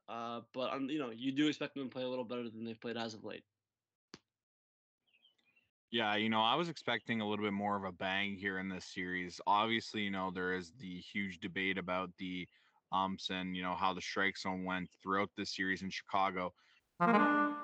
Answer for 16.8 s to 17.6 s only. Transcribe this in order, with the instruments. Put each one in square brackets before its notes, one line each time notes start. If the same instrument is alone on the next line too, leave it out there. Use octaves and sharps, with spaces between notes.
[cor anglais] F3
A#3
G#3
D4